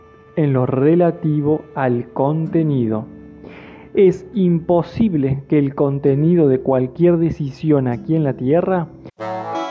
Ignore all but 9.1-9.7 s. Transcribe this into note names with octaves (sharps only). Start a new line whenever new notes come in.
A2 F#3
E3
F#3 C#4 E4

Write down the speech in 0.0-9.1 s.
en lo relativo al contenido. Es imposible que el contenido de cualquier decisión aquí en la Tierra